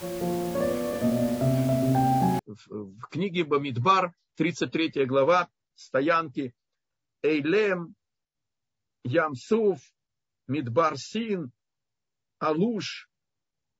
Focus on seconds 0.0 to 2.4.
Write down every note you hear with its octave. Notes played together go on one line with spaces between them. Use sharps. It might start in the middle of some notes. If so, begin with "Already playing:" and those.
Already playing: F3 C#5
F3
C#5
B3 D5
D5
B2 D#5
C3 E5
E5
C3
G5
F#3 G#5